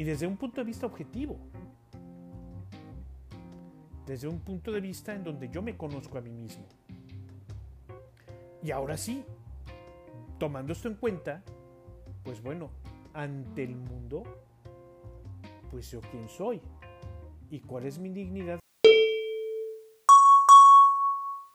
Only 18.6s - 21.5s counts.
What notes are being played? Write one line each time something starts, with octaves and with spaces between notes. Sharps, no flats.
A4
C#6
C#6